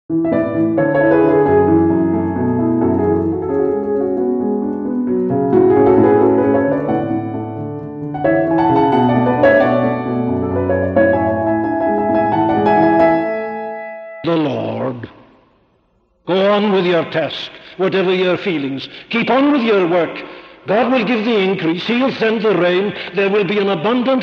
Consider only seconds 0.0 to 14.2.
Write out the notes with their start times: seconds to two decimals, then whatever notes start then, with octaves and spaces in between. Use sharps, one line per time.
0.09 E3
0.24 E5
0.32 A2 B4 D5
0.54 E3
0.77 D3 A4 C#5
0.94 A4 C#5
1.00 E4
1.11 G#4 B4
1.22 D3
1.28 G#4
1.45 F#2 G#4
1.68 E3
1.90 F#2
2.13 A3
2.36 B2
2.58 E4
2.81 F#2 F#4 A4
2.98 G#4
3.04 E3
3.26 E3
3.32 F#4 A4
3.42 A4
3.49 C#4 G#4
3.59 F#4
3.66 G#4
3.72 G#3
3.83 G#4
3.95 C#4
4.00 F#4
4.17 B3 F#4
4.40 G#3
4.62 D4
4.85 B3
5.07 F#3
5.30 C#3
5.53 A2 F#4
5.70 G#4
5.76 C#4
5.86 F#4 A4
5.98 A2
6.03 G#4 B4
6.20 C#4 F#4 A4
6.38 G#4 B4
6.43 C#4
6.54 A4 C#5
6.66 D3
6.71 B4 D5
6.88 A2 D5 F#5
7.11 A2
7.34 A3
7.57 D3
7.79 D3
8.01 D3
8.14 F#5
8.24 E3 C#5 E5
8.47 E3 G#5
8.58 F#5 A5
8.69 C#3
8.75 F#5 A5
8.92 B2 F#5 A5
9.09 D5 F#5
9.15 A3
9.26 B4 D5
9.38 D4
9.43 C#5 E5
9.60 B2 D5 F#5
9.83 A3
10.05 B2
10.28 F#2
10.42 A4
10.51 F#2 B4
10.69 F#2 C#5
10.82 D5
10.96 A2 C#5 E5
11.13 E5 G#5
11.19 E4
11.30 E5 G#5
11.41 E4
11.47 E5 G#5
11.64 D4 E5 G#5
11.80 E5 G#5
11.86 G#3
11.98 E5 G#5
12.09 A2
12.14 E5 G#5
12.32 E3 F#5 A5
12.49 D5 F#5
12.54 G#3
12.66 E5 G#5
12.77 E3
12.82 E5 G#5
12.99 A3 E5 G#5